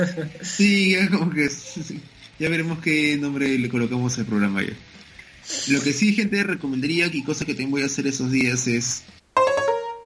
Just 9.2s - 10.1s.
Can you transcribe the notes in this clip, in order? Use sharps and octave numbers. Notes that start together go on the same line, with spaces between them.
C5
C#5
C#5
A#4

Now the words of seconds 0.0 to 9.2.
sí, ya como que ya veremos qué nombre le colocamos al programa ya. Lo que sí, gente, recomendaría y cosa que también voy a hacer esos días es,